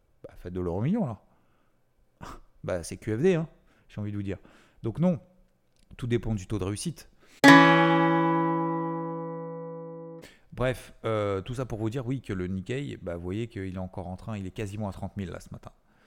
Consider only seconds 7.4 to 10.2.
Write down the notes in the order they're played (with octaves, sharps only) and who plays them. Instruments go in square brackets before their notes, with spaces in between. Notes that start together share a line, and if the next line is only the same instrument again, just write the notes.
[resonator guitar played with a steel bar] E3 C#4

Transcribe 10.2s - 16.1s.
Bref, euh, tout ça pour vous dire, oui, que le Nikkei, bah, vous voyez qu'il est encore en train, il est quasiment à 30 000 là ce matin.